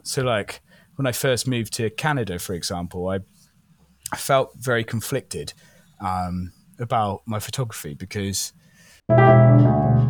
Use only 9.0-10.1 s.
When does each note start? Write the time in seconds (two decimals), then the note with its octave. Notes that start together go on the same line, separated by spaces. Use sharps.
9.09 E1 E4
9.18 G4
9.27 E1 E4
9.47 D3
9.65 D2
9.83 E1